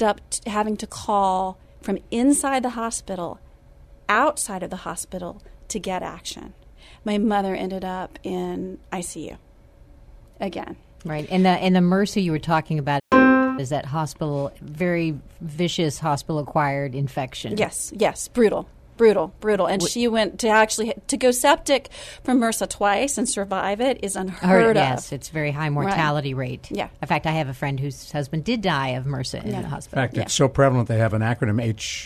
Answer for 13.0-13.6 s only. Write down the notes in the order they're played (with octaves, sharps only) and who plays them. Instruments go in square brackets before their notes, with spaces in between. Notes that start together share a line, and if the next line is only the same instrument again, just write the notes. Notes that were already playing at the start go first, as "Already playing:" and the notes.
[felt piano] C4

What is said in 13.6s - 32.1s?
is that hospital, very vicious hospital acquired infection. Yes, yes, brutal, brutal, brutal. And she went to actually to go septic from MRSA twice and survive it is unheard Heard, of. yes, it's very high mortality rate. Yeah. In fact, I have a friend whose husband did die of MRSA in Yeah. the hospital. In hospital. fact, it's so prevalent they have an acronym